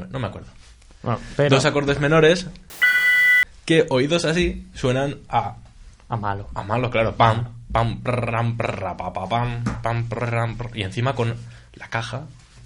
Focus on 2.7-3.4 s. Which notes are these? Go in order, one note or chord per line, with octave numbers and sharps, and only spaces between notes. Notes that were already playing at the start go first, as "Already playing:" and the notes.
F#6 B6 F#7